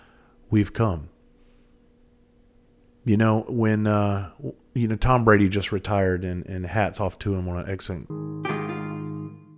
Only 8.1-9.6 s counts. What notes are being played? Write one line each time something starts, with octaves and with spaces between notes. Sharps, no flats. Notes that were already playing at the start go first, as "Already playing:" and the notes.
Already playing: G#2 D#3 G#3
G4
G#2 D#3 G#3 F4
F4